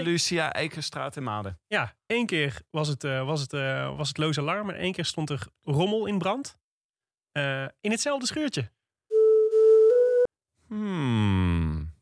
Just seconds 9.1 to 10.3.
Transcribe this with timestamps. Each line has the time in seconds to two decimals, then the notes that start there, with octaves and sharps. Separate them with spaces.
9.12 A4
9.51 A4
9.90 B4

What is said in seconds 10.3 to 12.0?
Hmm.